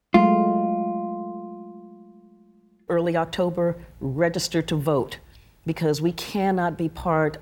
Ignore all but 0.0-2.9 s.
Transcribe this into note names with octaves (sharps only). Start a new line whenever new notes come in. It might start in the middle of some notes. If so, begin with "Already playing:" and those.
F#3 G#3 A3 F4